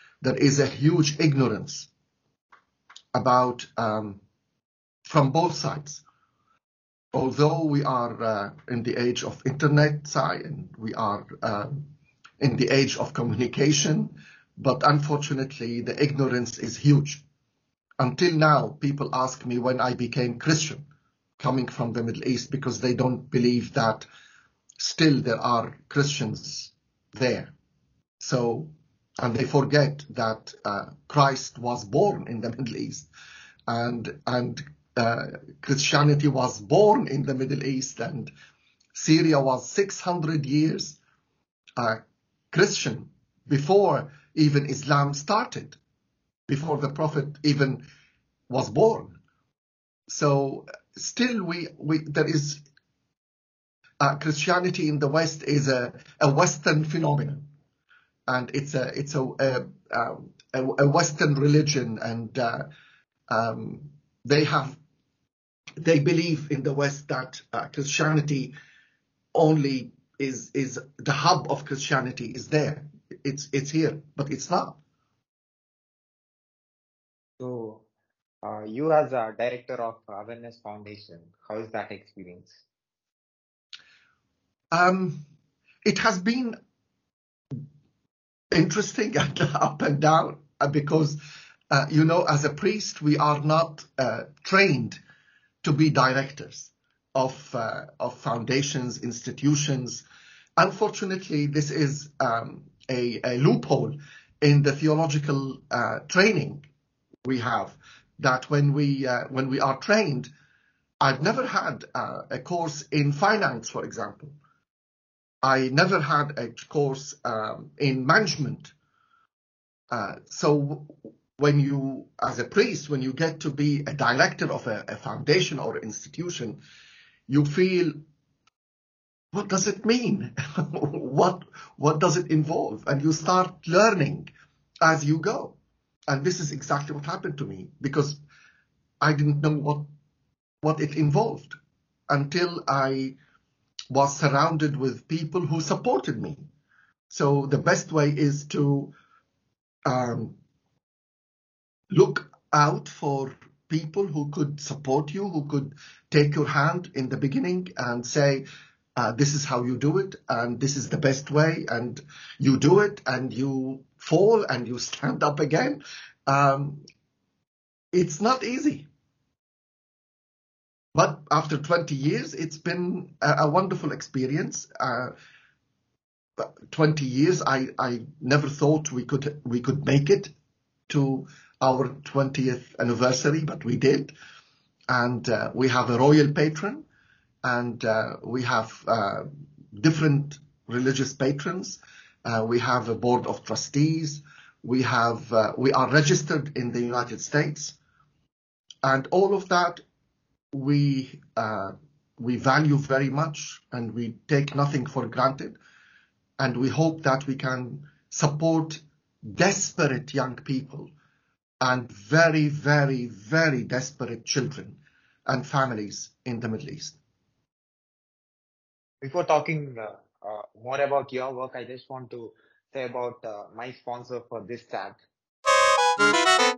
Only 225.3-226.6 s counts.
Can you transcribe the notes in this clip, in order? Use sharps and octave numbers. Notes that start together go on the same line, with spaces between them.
C5 C#5 D#5
B4 G#5
D3 G#3 F6
E4 F4 B4
F#4 E5 F#5
B3 C4 A4